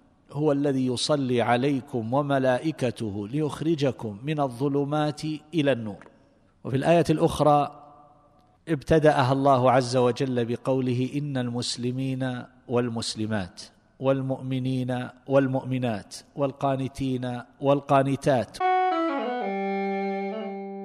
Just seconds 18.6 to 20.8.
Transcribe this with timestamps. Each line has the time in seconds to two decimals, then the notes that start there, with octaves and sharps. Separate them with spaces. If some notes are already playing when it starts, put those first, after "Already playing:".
Already playing: F#4
18.91 E4
19.09 C#4
19.19 A3
19.24 B3
19.41 G3
20.32 A3
20.41 G3